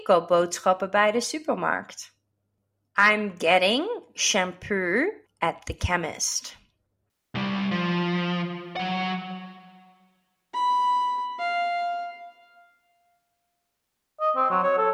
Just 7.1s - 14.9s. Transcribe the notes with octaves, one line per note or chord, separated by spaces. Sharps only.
C2 G3
F3
F#3 F#5
B5
F5
D#5
C4
F#3
C#5
A4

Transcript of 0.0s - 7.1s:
koop boodschappen bij de supermarkt. I'm getting shampoo at the chemist.